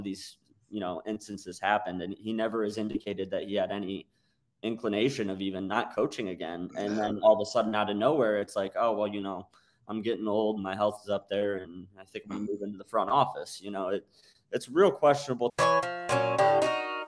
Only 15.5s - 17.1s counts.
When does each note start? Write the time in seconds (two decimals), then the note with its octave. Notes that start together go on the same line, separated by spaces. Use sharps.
15.59 E3 C#5 D5 G#5
15.83 F3
16.09 A#2 F#3 C#4
16.38 A2 D3 G4
16.62 D#4 F#4 G4 A#4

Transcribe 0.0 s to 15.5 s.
these, you know, instances happened and he never has indicated that he had any inclination of even not coaching again. And then all of a sudden out of nowhere, it's like, oh, well, you know, I'm getting old, my health is up there, and I think I'm gonna move into the front office. You know, it it's real questionable